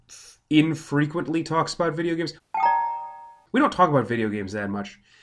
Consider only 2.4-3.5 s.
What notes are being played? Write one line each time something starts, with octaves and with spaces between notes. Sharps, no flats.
D5 G5 A5 A#5 D#6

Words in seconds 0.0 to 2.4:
infrequently talks about video games.